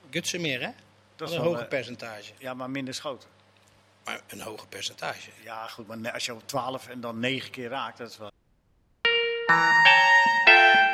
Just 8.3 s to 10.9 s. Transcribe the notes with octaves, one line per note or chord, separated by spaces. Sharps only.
A#4
E3 A#5
C#5 G5 A5
F4 A4 E5 G5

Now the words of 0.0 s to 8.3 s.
Gutsen meer, hè? Dat is een hoger percentage. Ja, maar minder schoten. Maar een hoger percentage. Ja, goed, maar als je op 12 en dan 9 keer raakt, dat is wel